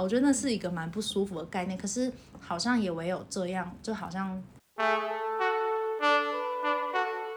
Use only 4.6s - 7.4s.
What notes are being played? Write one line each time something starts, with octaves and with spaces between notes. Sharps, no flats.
A3 G#4
A4
F#4
D4 A4
B4
D4
F#4 A4